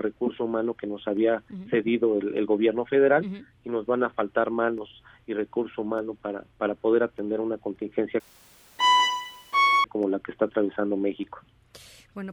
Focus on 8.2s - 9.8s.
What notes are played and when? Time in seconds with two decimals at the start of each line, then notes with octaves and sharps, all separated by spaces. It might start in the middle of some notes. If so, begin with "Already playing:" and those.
8.80 B5
9.54 C#6